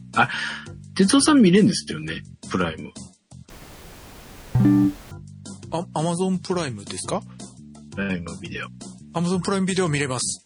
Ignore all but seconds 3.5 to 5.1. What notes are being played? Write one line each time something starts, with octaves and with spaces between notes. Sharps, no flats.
B2 G3 D4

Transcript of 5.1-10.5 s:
あ、アマゾンプライムですか？プライムビデオ。アマゾンプライムビデオ見れます。